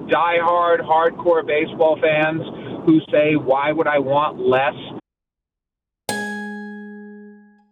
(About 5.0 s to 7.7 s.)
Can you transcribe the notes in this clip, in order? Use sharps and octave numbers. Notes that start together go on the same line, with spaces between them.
G#3 G#4 G#5